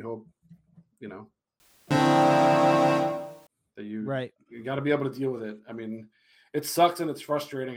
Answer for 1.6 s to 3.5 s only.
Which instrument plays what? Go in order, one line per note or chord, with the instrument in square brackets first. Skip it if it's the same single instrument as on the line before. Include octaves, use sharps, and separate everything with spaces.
[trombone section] A1 F3 E4 [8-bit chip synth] D3 C4 [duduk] D#3 [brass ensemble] D5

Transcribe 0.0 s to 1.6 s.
You hope, you know,